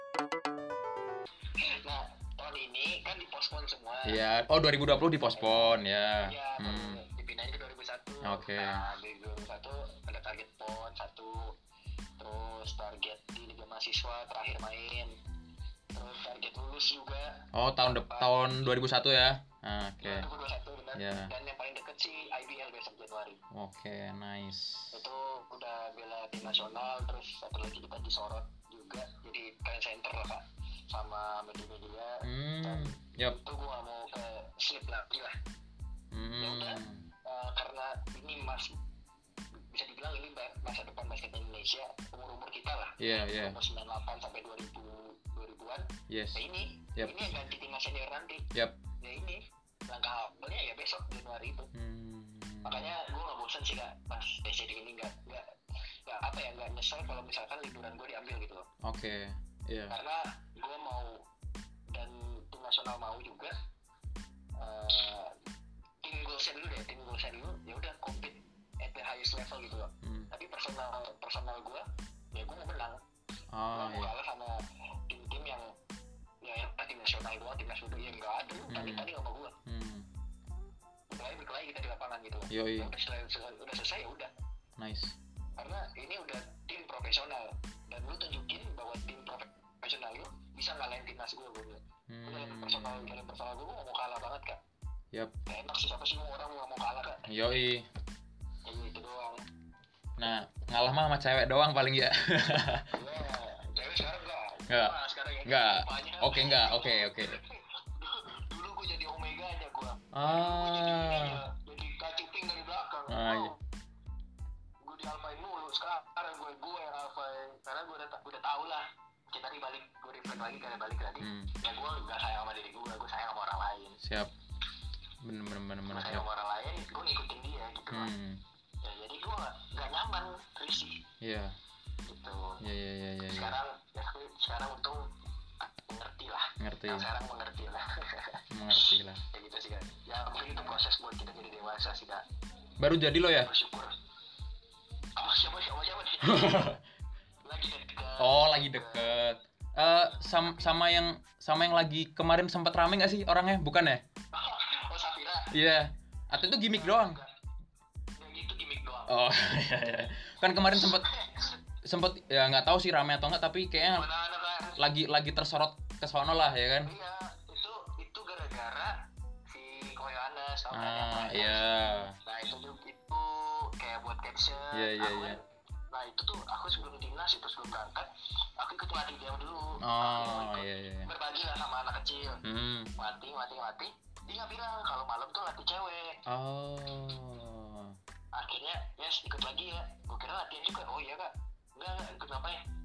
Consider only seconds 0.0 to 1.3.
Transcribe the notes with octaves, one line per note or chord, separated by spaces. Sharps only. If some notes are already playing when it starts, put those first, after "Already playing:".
Already playing: C#5
E3
D3
E3
D3
D5
B4
A4
G4
F#4